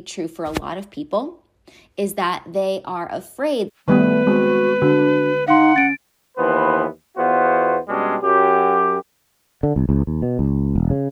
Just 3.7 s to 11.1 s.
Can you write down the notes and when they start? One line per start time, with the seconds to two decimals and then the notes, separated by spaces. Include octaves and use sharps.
3.88 D#3 G3 A3 B3 B4
4.27 G#3 C4 F#4
4.82 D3 D4 F#4
5.48 D#4 F5 F#5 C6
5.76 C#4 A6 D7
6.38 D#2 E3 B3 B4 C5
7.17 E2 B3 F4 F#4 C5
7.88 B2 G3 G#3 C#4 D4
8.22 F#2 F#3 G4
9.63 D3
9.76 C2
9.89 C#2
10.07 D#2
10.22 B2
10.39 C#2
10.76 E1
10.90 C#3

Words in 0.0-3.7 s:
true for a lot of people is that they are afraid